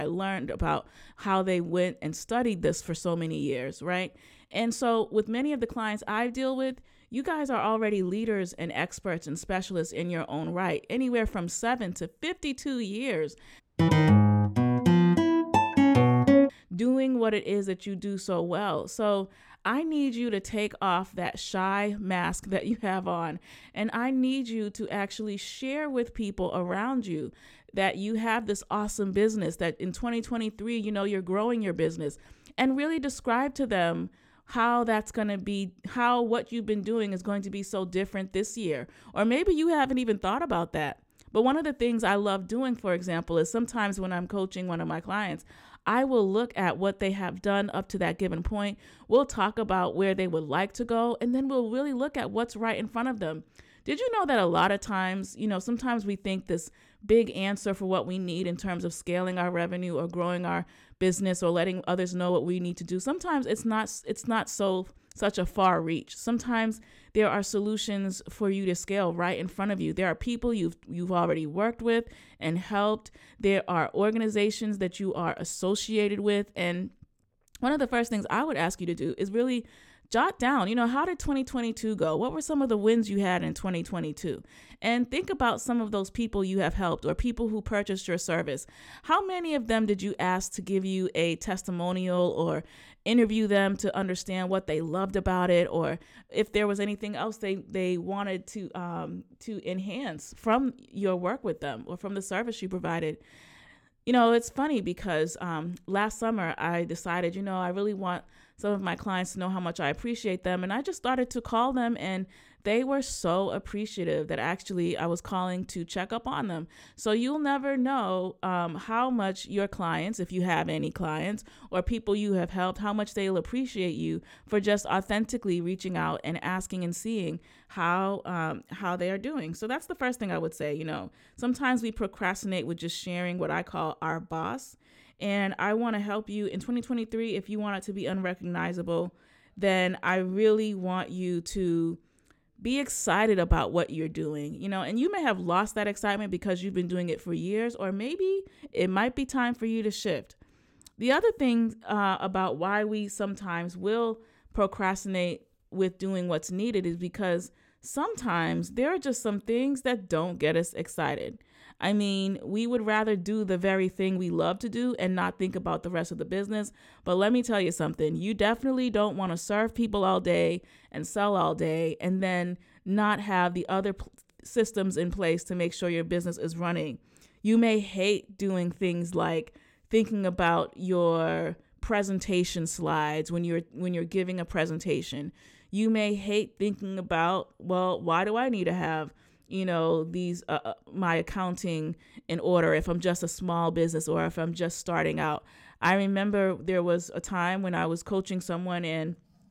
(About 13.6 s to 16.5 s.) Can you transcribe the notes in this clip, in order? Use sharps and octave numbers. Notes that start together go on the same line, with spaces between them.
E3
D#3
G#2
B2
F3
E4
A5
C#4
B2
C#4